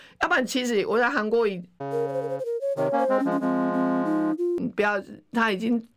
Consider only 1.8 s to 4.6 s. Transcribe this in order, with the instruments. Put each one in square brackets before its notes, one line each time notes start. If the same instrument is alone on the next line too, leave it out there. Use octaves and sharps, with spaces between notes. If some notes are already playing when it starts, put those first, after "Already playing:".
Already playing: [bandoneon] C#3
[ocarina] A#4
C#5
C5
A#4
C5
C5
A#4
C#5
[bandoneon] C3 D#3 [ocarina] C#5
[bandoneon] A#3 C#4
[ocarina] C5
[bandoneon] G#3 C4
[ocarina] C#4
[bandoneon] F3 G#3
[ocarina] C#4
[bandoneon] F3 G#3 [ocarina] C4
[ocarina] C4
D#4
F4